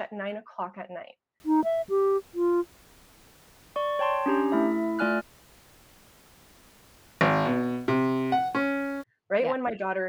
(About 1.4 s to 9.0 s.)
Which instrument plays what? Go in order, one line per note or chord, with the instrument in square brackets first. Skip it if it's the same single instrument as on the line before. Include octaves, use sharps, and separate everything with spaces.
[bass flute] D#4
E5
G4
F4
[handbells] D5 C#6
C#5 G5 A5 C6
C#4 D4 G4 A#5
A3 E4 E5
A3 F4 D5 G#5 F6 F#6
[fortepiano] G#1
B2
C3
F#5
C#4